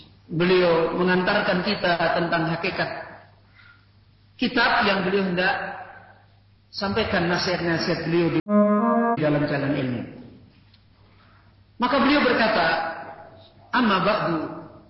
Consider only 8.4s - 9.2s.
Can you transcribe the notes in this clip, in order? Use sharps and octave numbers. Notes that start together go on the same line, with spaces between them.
G#3
G#3
A#3
A#3